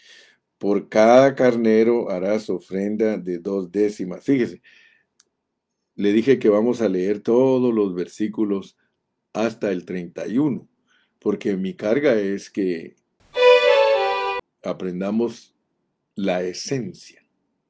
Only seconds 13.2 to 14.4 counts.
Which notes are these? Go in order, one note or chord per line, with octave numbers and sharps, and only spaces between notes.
B4 D5
A4 C#5
G4 B4